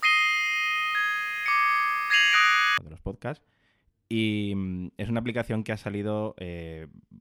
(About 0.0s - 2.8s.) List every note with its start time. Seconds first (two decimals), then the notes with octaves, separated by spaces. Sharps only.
0.03 D#6 A#6 C7 D#7 G7
0.95 G#6
1.46 D6 C#7
2.10 G#6 A#6 C7 D#7 F7 F#7
2.32 D#6 F#6 A#6 D7